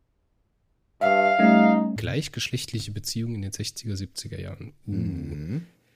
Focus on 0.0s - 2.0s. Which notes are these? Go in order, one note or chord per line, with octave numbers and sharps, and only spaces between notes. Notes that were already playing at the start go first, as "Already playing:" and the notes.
G2 E5 F5
G3 A3 C#4 D#4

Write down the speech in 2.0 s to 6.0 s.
gleichgeschlechtliche Beziehung in den 60er, 70er Jahren. Uh. Mhm.